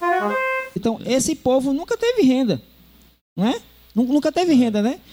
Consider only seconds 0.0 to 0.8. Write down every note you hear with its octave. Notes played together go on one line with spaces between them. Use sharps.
F4
F#4
G#3
C5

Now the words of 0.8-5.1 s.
Então esse povo nunca teve renda, não é? Nu- Nunca teve renda, né?